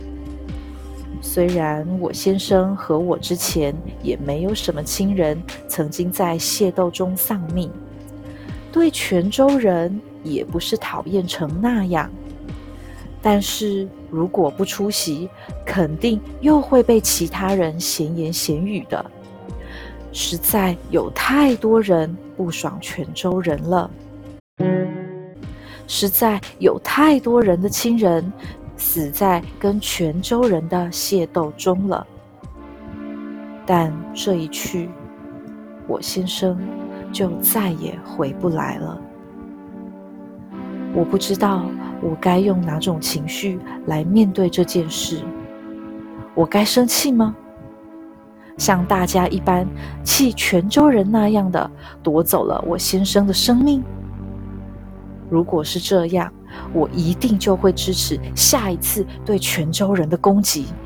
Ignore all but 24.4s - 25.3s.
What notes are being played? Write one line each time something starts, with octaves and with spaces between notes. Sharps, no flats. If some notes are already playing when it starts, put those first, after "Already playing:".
D#3 F#3